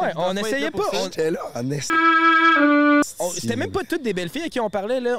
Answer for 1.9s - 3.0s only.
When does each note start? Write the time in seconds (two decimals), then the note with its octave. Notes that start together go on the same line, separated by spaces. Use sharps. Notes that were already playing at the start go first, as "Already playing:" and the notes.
Already playing: E4
2.56 D4